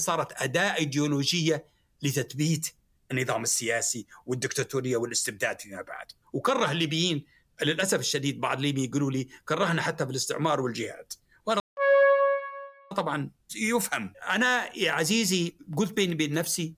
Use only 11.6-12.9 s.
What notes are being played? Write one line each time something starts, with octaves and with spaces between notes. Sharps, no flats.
C#5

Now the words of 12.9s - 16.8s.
طبعا يفهم. أنا يا عزيزي قلت بيني وبين نفسي